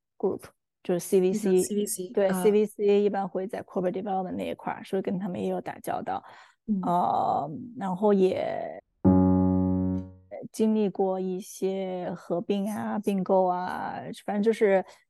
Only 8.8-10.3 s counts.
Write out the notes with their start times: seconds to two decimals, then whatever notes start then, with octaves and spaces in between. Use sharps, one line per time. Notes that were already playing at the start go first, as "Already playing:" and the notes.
9.05 F#2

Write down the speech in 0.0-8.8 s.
group。就是 CVC，对 CVC 一般会在 corporate development 那一块儿，所以跟他们也有打交道，呃，然后也